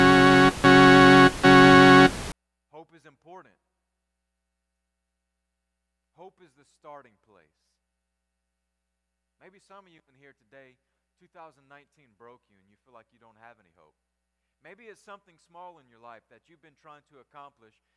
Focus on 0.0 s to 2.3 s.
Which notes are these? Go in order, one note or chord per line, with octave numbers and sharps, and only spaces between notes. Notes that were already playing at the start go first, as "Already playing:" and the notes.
Already playing: C#3 F#3 C#4 F#4
C#3 F#3 C#4 F#4
C#3 F#3 C#4 F#4